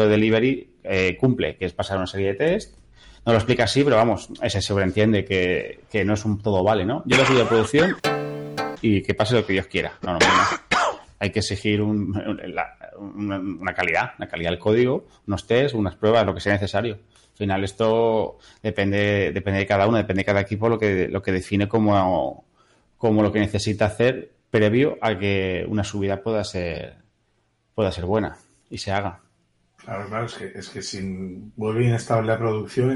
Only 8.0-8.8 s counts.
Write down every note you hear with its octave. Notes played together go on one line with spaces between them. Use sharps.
D3 A3 C4 A4
D3 A3 C4